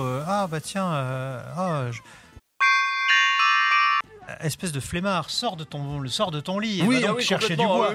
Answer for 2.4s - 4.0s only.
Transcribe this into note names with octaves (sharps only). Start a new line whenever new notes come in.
C#6 G6 C7 D7 D#7
G6 A6 A#6 D#7 F7 F#7
D6 E6 D#7
D6 D7 D#7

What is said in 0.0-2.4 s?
euh, ah bah tiens, euh, ah, je-